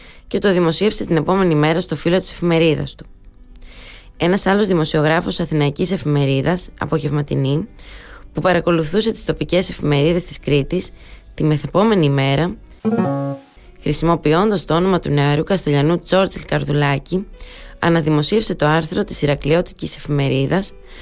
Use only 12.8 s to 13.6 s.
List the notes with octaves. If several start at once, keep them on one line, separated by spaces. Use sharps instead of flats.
A3
A#3
F#3
C#3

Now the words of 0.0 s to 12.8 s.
και το δημοσίευσε την επόμενη μέρα στο φύλλο της εφημερίδας του. Ένας άλλος δημοσιογράφος Αθηναϊκής Εφημερίδας, απογευματινή, που παρακολουθούσε τις τοπικές εφημερίδες της Κρήτης τη μεθεπόμενη μέρα,